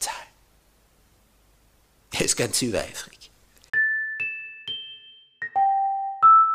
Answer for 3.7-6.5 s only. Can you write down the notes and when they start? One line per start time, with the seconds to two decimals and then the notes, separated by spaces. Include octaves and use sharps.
3.73 A6
4.20 E7
4.68 G7
5.42 A#6
5.56 G5
6.23 E6